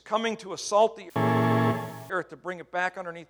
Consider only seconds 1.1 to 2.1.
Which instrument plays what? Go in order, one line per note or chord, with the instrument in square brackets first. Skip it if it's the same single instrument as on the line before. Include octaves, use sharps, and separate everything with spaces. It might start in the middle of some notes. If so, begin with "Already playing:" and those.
[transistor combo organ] A#2 E3 C#4 G#4 A4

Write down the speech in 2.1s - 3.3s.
earth to bring it back underneath